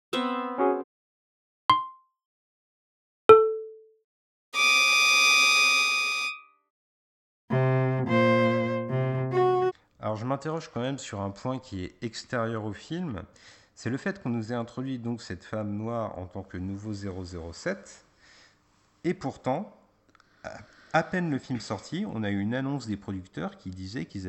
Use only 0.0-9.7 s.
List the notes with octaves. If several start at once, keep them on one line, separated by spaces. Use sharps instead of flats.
B3 C4 E5
C#4 F#4 G#4
C6
A4
D6 D#6
C3
A#2 C5
C3
F#4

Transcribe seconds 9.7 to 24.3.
Alors je m'interroge quand même sur un point qui est extérieur au film. C'est le fait qu'on nous ait introduit donc cette femme noire en tant que nouveau 007 et pourtant à peine le film sorti, on a eu une annonce des producteurs qui disaient qu'ils